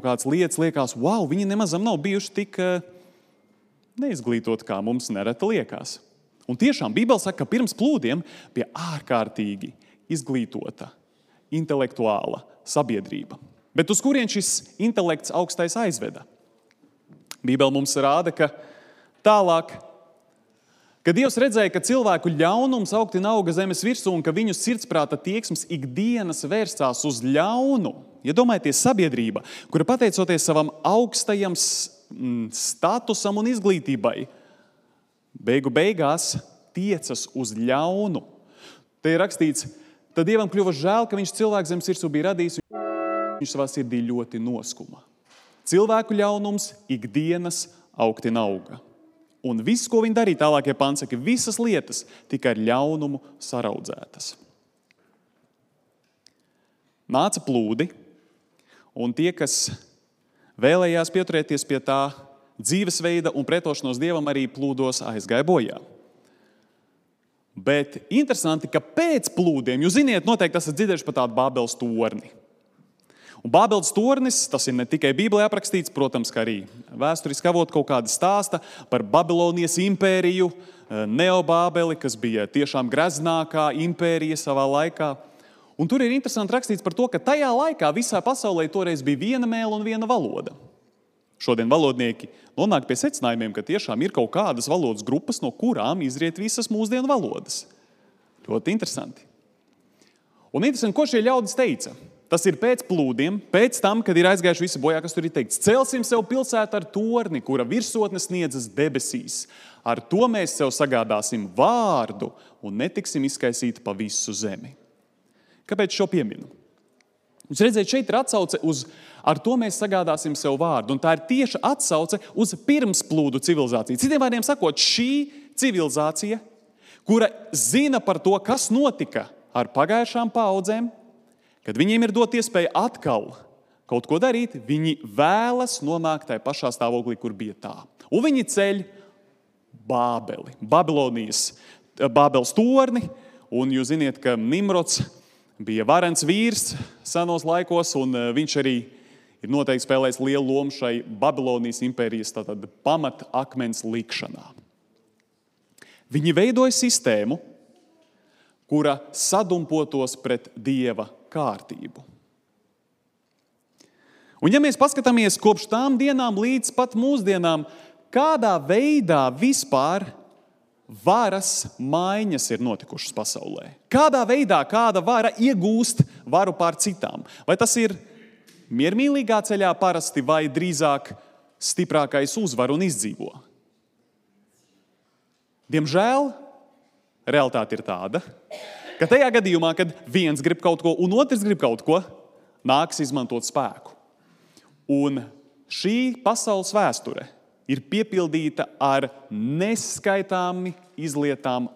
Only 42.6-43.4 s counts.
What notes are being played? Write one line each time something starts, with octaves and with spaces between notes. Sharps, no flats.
G#3 E4 F#4 C#5 E5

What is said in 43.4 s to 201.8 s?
viņš savā sirdī ļoti noskuma. Cilvēku ļaunums ikdienas augti auga. Un viss, ko viņi darīja tālākie pansaki, visas lietas tika ar ļaunumu saraudzētas. Nāca plūdi, un tie, kas vēlējās pieturēties pie tā dzīvesveida un pretošanos dievam, arī plūdos aizgāja bojā. Bet interesanti, ka pēc plūdiem, jūs zināt, noteikti esat dzirdējuši par tādu Bābeles torni. Un Bābeles tornis, tas ir ne tikai Bībelē aprakstīts, protams, arī vēsturiski avot kaut kāda stāsta par Babilonijas impēriju, eh, Neobābeli, kas bija tiešām greznākā impērija savā laikā. Un tur ir interesanti rakstīts par to, ka tajā laikā visā pasaulē toreiz bija viena mēlīte un viena valoda. Šodien valodnieki nonāk pie secinājumiem, ka tiešām ir kaut kādas valodas grupas, no kurām izriet visas mūsdienu valodas. Ļoti interesanti. Un interesanti, ko šie ļaudis teica. Tas ir pēc plūdiem, pēc tam, kad ir aizgājuši visi bojā, kas tur ir teikts. Celsim sev pilsētu ar torni, kura virsotne sniedzas debesīs. Ar to mēs sev sagādāsim vārdu un netiksim izkaisīti pa visu zemi. Kāpēc šo pieminu? Jūs redzat, šeit ir atsauce uz ar to mēs sagādāsim sev vārdu. Un tā ir tieša atsauce uz pirmsplūdu civilizāciju. Citiem vārdiem sakot, šī civilizācija, kura zina par to, kas notika ar pagājušām paudzēm, Kad viņiem ir dot iespēja atkal kaut ko darīt, viņi vēlas nonākt tajā pašā stāvoklī, kur bija tā. Un viņi ceļ Bābeli, Babilonijas, Bābeles torni. Un jūs zināt, ka Nimrods bija varens vīrs senos laikos, un e, viņš arī ir noteikti spēlējis lielu lomu šai Babilonijas impērijas pamatakmens likšanā. Viņi veidoja sistēmu, kura sadumpotos pret dieva kārtību. Un, ja mēs paskatāmies kopš tām dienām līdz pat mūsdienām, kādā veidā vispār varas maiņas ir notikušas pasaulē. Kādā veidā kāda vara iegūst varu pār citām? Vai tas ir miermīlīgā ceļā parasti, vai drīzāk stiprākais uzvar un izdzīvo? Diemžēl realitāte ir tāda, ka tajā gadījumā, kad viens grib kaut ko un otrs grib kaut ko, nāks izmantot spēku. Un šī pasaules vēsture ir piepildīta ar neskaitāmi izlietām